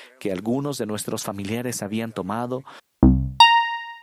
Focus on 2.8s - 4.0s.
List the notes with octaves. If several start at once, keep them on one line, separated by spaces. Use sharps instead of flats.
C2
A#5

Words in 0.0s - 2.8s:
que algunos de nuestros familiares habían tomado,